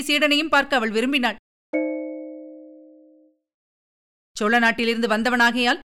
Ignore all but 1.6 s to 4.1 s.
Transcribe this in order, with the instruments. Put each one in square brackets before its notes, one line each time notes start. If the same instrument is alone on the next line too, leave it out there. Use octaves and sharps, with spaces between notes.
[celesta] D#4 C5 D5 E5 C#7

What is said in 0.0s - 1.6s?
சீடனையும் பார்க்க அவள் விரும்பினாள்.